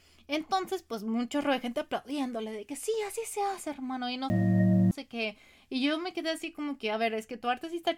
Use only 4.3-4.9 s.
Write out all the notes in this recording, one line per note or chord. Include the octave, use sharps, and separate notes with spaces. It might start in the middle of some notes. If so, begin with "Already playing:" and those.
Already playing: A2 F#3 A#3 D#5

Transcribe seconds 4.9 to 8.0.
sé qué. Y yo me quedé así como que, a ver, es que tu arte sí está